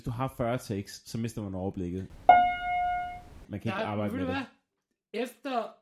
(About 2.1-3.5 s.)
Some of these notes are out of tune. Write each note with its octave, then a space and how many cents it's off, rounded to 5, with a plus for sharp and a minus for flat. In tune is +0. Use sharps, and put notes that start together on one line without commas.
F5 +40